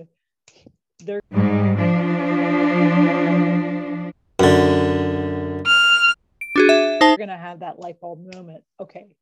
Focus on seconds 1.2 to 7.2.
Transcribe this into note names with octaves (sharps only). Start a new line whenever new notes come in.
G#2 G3
F3 D4
F#2 D3
F6
D7
D4 F#4 G#4
E5
D#4 C5 A5